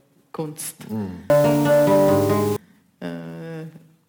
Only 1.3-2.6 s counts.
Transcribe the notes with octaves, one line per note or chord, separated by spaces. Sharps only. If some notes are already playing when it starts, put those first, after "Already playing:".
Already playing: D3
A#3
D4
G3
G#2
G#3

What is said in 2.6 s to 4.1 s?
Eh,